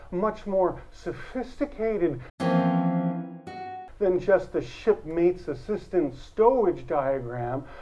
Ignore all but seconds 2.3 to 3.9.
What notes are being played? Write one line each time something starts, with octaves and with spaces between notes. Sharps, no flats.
E3 F3 A#3 C4 C#4
F#4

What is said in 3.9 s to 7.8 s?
than just the shipmate's assistant stowage diagram,